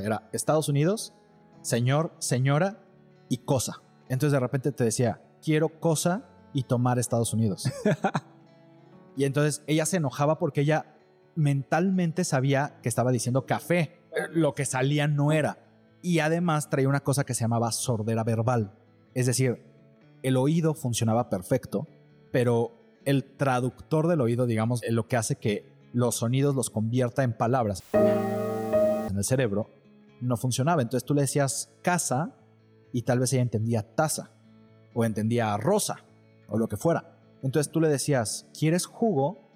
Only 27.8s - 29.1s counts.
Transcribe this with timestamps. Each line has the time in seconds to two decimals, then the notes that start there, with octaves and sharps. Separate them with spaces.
27.94 A2 G3 D#5
28.73 D#5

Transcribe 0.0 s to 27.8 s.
Era Estados Unidos, señor, señora y cosa. Entonces de repente te decía, quiero cosa y tomar Estados Unidos. y entonces ella se enojaba porque ella mentalmente sabía que estaba diciendo café. Lo que salía no era. Y además traía una cosa que se llamaba sordera verbal. Es decir, el oído funcionaba perfecto, pero el traductor del oído, digamos, lo que hace que los sonidos los convierta en palabras